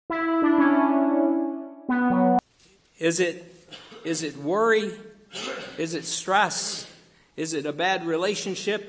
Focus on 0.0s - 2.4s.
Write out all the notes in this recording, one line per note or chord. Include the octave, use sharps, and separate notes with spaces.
E4
D4
C#4
B3
F#3